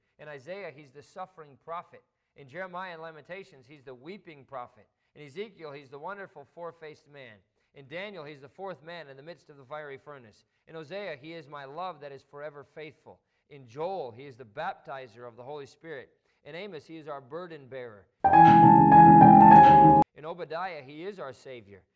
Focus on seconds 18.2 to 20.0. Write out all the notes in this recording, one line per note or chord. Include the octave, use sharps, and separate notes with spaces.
G5
E3 G#5
C#2
C#2 A5
C#3
E3 G#5
C#2
C#2 G5
C#3 A5
D#2 G#5
D#2
D#3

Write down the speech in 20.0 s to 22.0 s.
In Obadiah, he is our Savior.